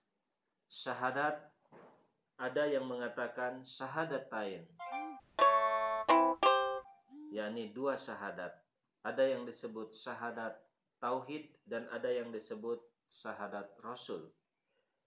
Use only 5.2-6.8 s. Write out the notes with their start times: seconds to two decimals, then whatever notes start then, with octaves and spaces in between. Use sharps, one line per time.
5.39 A3 C#5
6.09 E3 C4 E4
6.43 G4 C5